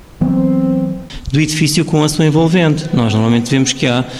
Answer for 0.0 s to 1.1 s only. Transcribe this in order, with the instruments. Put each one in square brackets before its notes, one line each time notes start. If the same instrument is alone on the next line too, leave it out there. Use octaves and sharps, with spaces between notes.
[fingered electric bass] E3 F#3 B3 [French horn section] C4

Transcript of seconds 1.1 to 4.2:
do edifício com a sua envolvente. Nós normalmente vemos que há